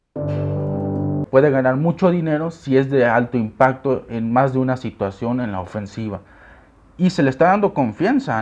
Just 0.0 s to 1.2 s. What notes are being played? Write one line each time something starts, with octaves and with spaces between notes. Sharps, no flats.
G1 D5
G2
G3
G1
G1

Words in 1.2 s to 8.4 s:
puede ganar mucho dinero si es de alto impacto en más de una situación en la ofensiva. Y se le está dando confianza a